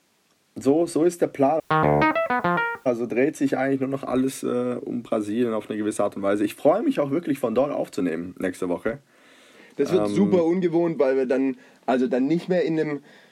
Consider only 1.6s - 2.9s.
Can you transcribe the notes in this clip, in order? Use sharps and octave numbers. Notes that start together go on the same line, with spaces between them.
D#3
D2
D#4
E5
B3
F3
A#4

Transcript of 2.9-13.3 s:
Also dreht sich eigentlich nur noch alles äh, um Brasilien auf eine gewisse Art und Weise. Ich freue mich auch wirklich von dort aufzunehmen nächste Woche. Das wird Ähm. super ungewohnt, weil wir dann, also dann nicht mehr in einem,